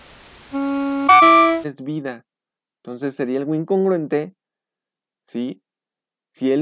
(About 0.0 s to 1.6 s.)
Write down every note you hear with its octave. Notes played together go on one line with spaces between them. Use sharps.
C#4
F#5 D6
E4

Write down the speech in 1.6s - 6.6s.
es vida, entonces sería algo incongruente, ¿sí? Si Él